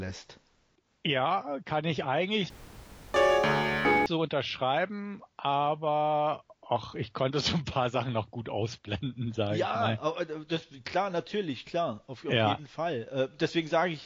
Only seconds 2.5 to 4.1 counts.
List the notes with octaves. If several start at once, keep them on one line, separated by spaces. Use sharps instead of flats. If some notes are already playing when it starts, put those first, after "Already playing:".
F#4 G#4 C#5 D5
D2
G2 G#4 C#7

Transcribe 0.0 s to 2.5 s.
lässt. Ja, kann ich eigentlich